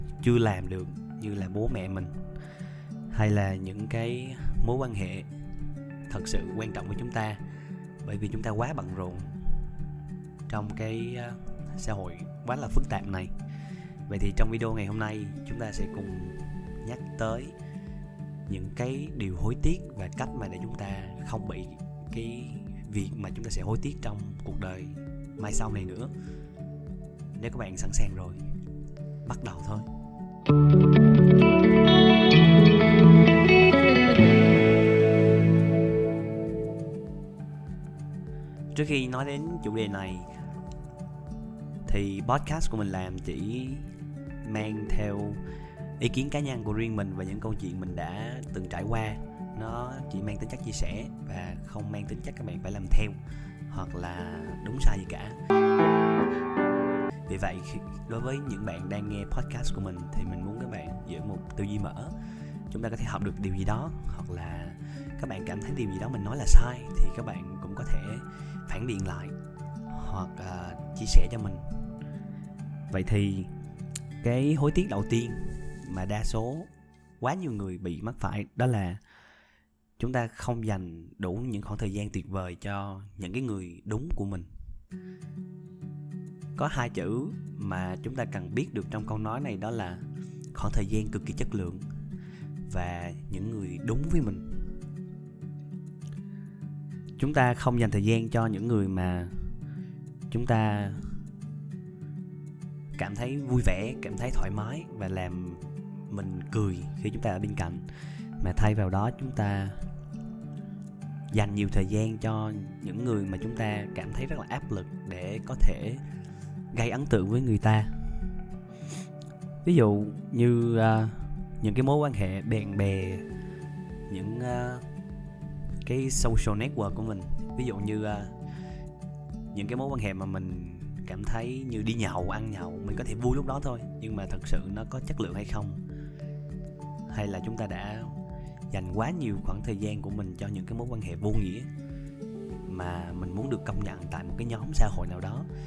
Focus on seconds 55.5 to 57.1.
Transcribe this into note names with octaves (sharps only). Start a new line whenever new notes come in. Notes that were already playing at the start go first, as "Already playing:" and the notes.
Already playing: A2 G4
E3
A3
E2
B2 G3 D4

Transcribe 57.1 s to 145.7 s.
Vì vậy đối với những bạn đang nghe podcast của mình thì mình muốn các bạn giữ một tư duy mở. Chúng ta có thể học được điều gì đó hoặc là các bạn cảm thấy điều gì đó mình nói là sai thì các bạn cũng có thể phản biện lại hoặc uh, chia sẻ cho mình. Vậy thì cái hối tiếc đầu tiên mà đa số quá nhiều người bị mắc phải, đó là chúng ta không dành đủ những khoảng thời gian tuyệt vời cho những cái người đúng của mình. Có hai chữ mà chúng ta cần biết được trong câu nói này đó là khoảng thời gian cực kỳ chất lượng và những người đúng với mình. Chúng ta không dành thời gian cho những người mà chúng ta cảm thấy vui vẻ, cảm thấy thoải mái và làm mình cười khi chúng ta ở bên cạnh. Mà thay vào đó chúng ta dành nhiều thời gian cho những người mà chúng ta cảm thấy rất là áp lực để có thể gây ấn tượng với người ta. Ví dụ như uh, những cái mối quan hệ bạn bè những uh, cái social network của mình. Ví dụ như uh, những cái mối quan hệ mà mình cảm thấy như đi nhậu ăn nhậu mình có thể vui lúc đó thôi nhưng mà thật sự nó có chất lượng hay không? Hay là chúng ta đã dành quá nhiều khoảng thời gian của mình cho những cái mối quan hệ vô nghĩa mà mình muốn được công nhận tại một cái nhóm xã hội nào đó?